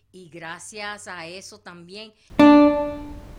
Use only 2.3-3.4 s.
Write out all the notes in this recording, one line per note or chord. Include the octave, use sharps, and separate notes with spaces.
D4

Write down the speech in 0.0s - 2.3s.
y gracias a eso también